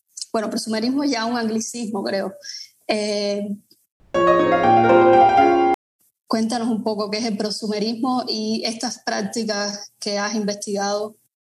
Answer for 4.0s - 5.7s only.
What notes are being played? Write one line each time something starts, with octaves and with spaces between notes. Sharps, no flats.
F3 C#5
D#5
C4 D#4 C#5
F5
A#2 G5
F5
A#4
G3 C4 F4 C5
C5
G3 G5
F5
G5
C#4 F4 F5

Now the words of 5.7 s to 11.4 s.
cuéntanos un poco qué es el prosumerismo y estas prácticas que has investigado